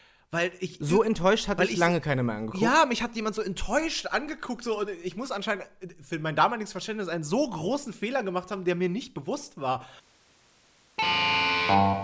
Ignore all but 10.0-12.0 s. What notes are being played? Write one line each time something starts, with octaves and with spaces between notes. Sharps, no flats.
A4 C5
G2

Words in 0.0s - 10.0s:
weil ich. So enttäuscht hat Weil ich ich- lange keine mehr angeguckt. Ja, mich hat jemand so enttäuscht angeguckt. So, und ich muss anscheinend für mein damaliges Verständnis einen so großen Fehler gemacht haben, der mir nicht bewusst war.